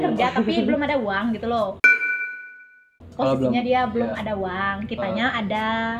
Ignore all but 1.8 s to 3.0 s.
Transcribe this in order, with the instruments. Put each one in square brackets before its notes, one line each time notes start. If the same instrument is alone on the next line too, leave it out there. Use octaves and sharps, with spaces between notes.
[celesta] F#6 D7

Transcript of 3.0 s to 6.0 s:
Kalau Posisinya belum- dia belum ya. ada uang, kitanya ada.